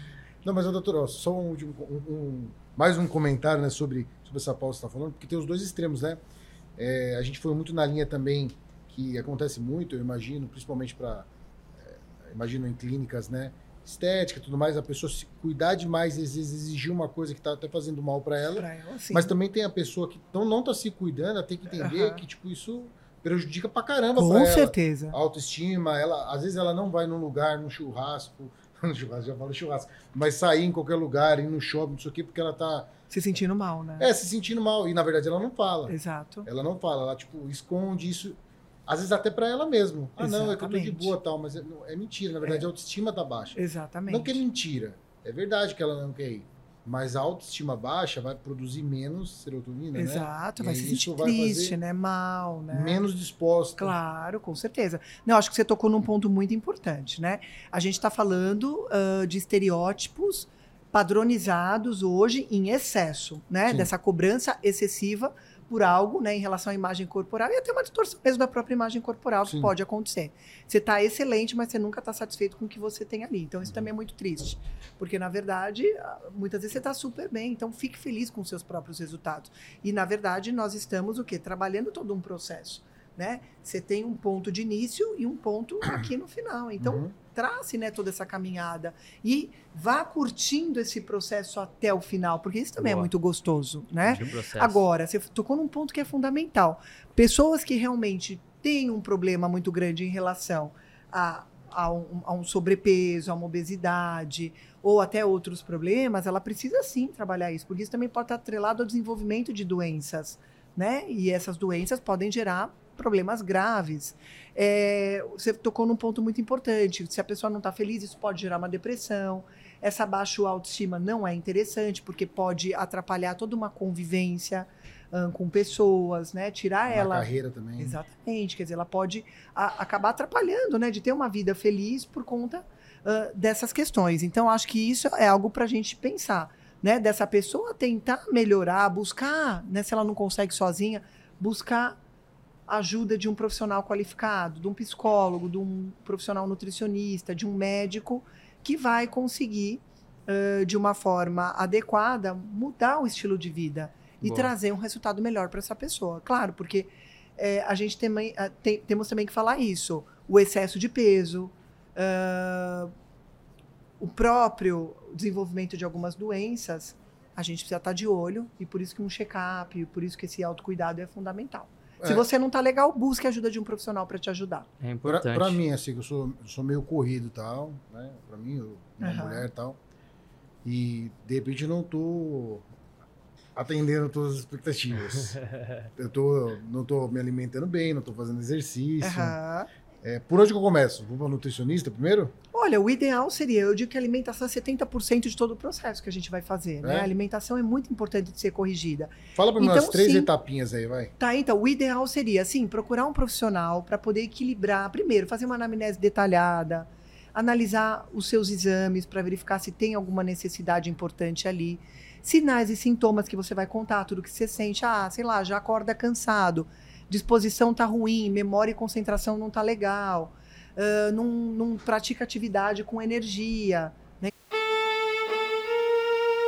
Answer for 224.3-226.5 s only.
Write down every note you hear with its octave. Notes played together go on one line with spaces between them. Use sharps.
A4
A4
A#4